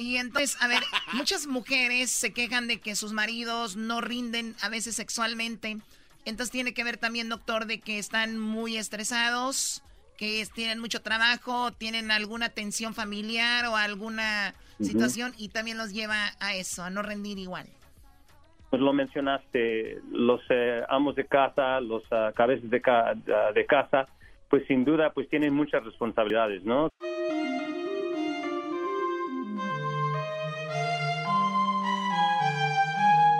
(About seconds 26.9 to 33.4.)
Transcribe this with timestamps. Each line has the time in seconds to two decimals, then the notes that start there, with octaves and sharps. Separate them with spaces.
27.01 F4 D#5
27.16 F4
27.30 D#4 F5
27.44 C4
27.59 D4 D#5
27.66 D#4
27.73 F4
27.87 G4
28.01 F4
28.15 D#4 F5
28.29 D4
28.43 F4 D5
28.65 D#4
28.72 F4 C5
28.86 G4
29.00 F4
29.28 C4
29.43 G#3
29.57 G3 C5
29.71 D3
29.85 C5
30.14 D#5
30.42 D#3
30.56 D#3
30.70 D3 F5
30.84 D#3
30.99 D3
31.13 D#3
31.27 G3 C6
31.84 B5
32.12 F3 G#5
32.40 D3 G5
32.83 D#3
32.97 G3 G#5
33.11 D#3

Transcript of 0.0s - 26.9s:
Y entonces, a ver, muchas mujeres se quejan de que sus maridos no rinden a veces sexualmente. Entonces tiene que ver también, doctor, de que están muy estresados, que tienen mucho trabajo, tienen alguna tensión familiar o alguna situación y también los lleva a eso, a no rendir igual. pues lo mencionaste, los eh, amos de casa, los ah, cabezas de, ca- ah, de casa, pues sin duda pues tienen muchas responsabilidades, ¿no?